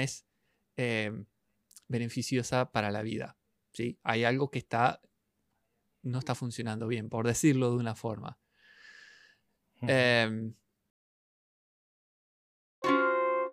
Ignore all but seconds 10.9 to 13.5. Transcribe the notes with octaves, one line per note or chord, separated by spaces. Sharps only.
C#4 F4 F#4 C5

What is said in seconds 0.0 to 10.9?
es em, beneficiosa para la vida. ¿sí? Hay algo que está, no está funcionando bien, por decirlo de una forma. Em,